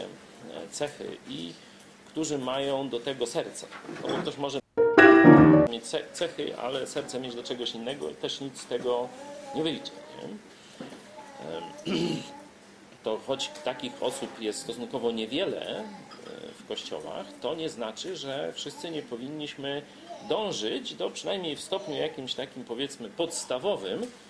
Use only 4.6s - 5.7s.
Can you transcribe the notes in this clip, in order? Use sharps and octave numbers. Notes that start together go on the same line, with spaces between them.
A#4
E4 G4 F#6 G#6 A#6 E7
E4
D3 F3 A#3 C#4 D#4
D#2
D5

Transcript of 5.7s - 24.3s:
mieć cechy, ale serce mieć do czegoś innego i też nic z tego nie wyjdzie. Nie? To choć takich osób jest stosunkowo niewiele e, w kościołach, to nie znaczy, że wszyscy nie powinniśmy dążyć do przynajmniej w stopniu jakimś takim powiedzmy podstawowym